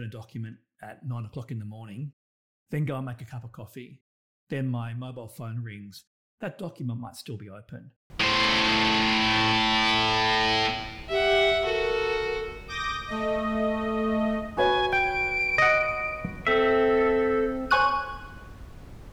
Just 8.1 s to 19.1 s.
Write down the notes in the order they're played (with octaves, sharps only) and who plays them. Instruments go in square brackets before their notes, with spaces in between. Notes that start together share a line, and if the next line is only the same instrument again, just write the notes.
[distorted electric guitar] A2 C5
[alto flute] G4 [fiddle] E5 F#5
[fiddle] F#4 A4 [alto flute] A#4
[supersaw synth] D6 D#6 G6 A#6
A3 D#5
[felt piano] F#4 B4 C#5 [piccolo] G#5
[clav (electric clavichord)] G5 [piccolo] D7
[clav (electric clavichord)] D#5 F#5
[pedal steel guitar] C4 E5 [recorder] A4
[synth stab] C5 C#5 G#5 C#6 F#6 D#7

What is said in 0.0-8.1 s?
a document at nine o'clock in the morning, then go and make a cup of coffee. Then my mobile phone rings. That document might still be open.